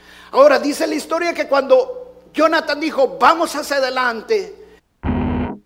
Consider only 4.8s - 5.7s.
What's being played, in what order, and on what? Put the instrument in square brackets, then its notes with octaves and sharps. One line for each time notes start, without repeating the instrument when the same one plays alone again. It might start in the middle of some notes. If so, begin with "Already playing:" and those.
[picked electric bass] F#1 D#2 G#3 B3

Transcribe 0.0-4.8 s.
Ahora dice la historia que cuando Jonathan dijo, vamos hacia adelante,